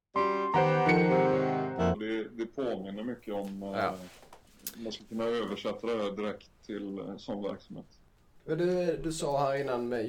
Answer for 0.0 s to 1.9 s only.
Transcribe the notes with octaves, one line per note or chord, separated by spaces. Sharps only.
G3 C#4 F#4 C6
D#3 B3 G4 C5 F#5 A#5
D#3 F3 A4 C#7
G#2 C3
C#5 G5
F2 A#2 D#3 E4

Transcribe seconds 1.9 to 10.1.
Det, det påminner mycket om... Eh, ja. Man ska kunna översätta det här direkt till en sån verksamhet. Du, du sa här innan med,